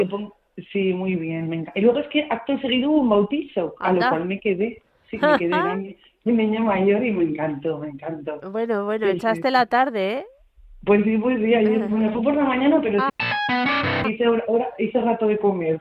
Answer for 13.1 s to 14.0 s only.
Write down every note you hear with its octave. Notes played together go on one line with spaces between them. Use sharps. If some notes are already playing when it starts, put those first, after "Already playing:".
A#2 A5
G#5
B3
C#4 D5
C2 G2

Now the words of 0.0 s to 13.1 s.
que Sí, muy bien, me encanta. Y luego es que acto seguido hubo un bautizo, a Anda. lo cual me quedé. Sí, me quedé, mi, niña mayor y me encantó, me encantó. Bueno, bueno, Sí, echaste sí. la tarde, ¿eh? Pues sí, pues sí, ayer, bueno, fue por la mañana, pero Ah.